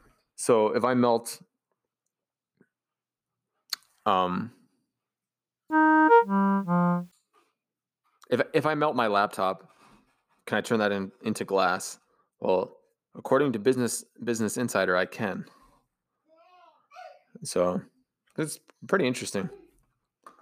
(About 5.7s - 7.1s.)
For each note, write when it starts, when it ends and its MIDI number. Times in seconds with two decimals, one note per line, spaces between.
5.71 6.08 63
6.10 6.19 70
6.25 6.58 55
6.65 6.98 53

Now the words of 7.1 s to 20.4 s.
if if I melt my laptop, can I turn that in, into glass? Well, according to Business Business Insider, I can. So it's pretty interesting.